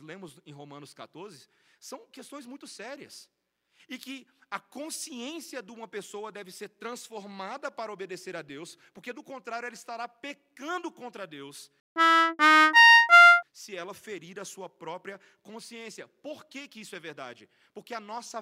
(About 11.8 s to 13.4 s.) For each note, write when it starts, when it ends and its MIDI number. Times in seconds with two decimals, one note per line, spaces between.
11.98 12.27 64
12.40 12.66 63
12.75 13.01 82
13.11 13.34 77